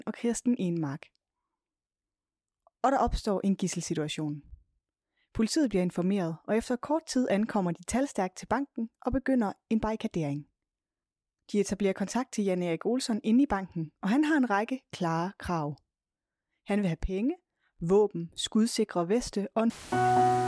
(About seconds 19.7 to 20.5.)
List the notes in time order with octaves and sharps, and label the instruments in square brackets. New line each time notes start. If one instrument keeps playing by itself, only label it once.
[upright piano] B2 F#4
B2